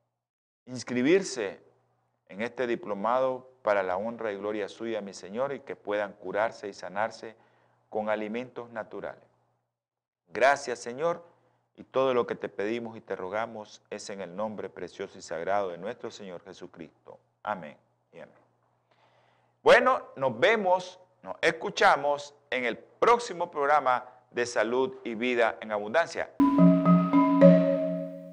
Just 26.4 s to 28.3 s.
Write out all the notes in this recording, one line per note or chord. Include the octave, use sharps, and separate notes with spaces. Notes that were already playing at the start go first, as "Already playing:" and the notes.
Already playing: C#4
F3
F3
C#4
F3 C#5